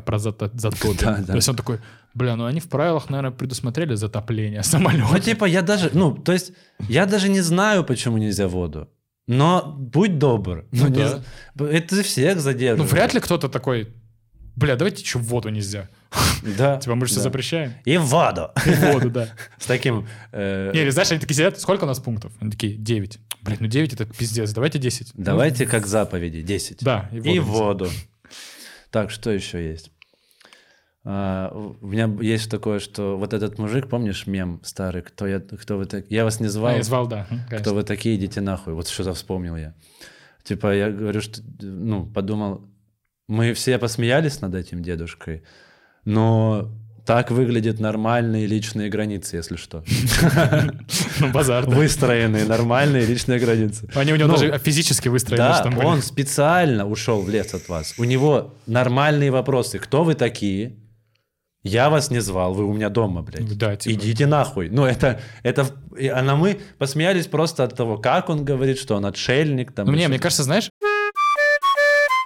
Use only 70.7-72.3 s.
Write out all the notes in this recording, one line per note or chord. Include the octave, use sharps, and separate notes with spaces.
G#4
D6
D5
C#6
D5
C6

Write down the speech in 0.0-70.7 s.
про зато- затопие. Да, да. То есть он такой, бля, ну они в правилах, наверное, предусмотрели затопление Ну, самолета. типа, я даже, ну, то есть, я даже не знаю, почему нельзя воду. Но будь добр. Ну не да. з- Это всех Ну, задерживает. вряд ли кто-то такой, бля, давайте что, воду нельзя. Да. Типа, мы же все запрещаем. И воду. И воду, да. С таким... э, Не, или знаешь, они такие сидят, сколько у нас пунктов? Они такие, 9. Блядь, ну 9 это пиздец, давайте 10. Давайте как заповеди, 10. Да, и воду. Так, что еще есть? А, у меня есть такое, что вот этот мужик, помнишь мем старый, кто, я, кто вы так... Я вас не звал, А, я звал, да. м, кто конечно. вы такие, идите нахуй. Вот что-то вспомнил я. Типа я говорю, что, ну, подумал, мы все посмеялись над этим дедушкой, но так выглядят нормальные личные границы, если что. Ну, базар. Выстроенные нормальные личные границы. Они у него Ну, даже физически выстроены. Да, он специально ушел в лес от вас. У него нормальные вопросы. Кто вы такие? Я вас не звал, вы у меня дома, блядь. Да, типа. Идите нахуй. Ну, это, это... и- А мы посмеялись просто от того, как он говорит, что он отшельник. Там, Ну, мне, мне кажется, знаешь,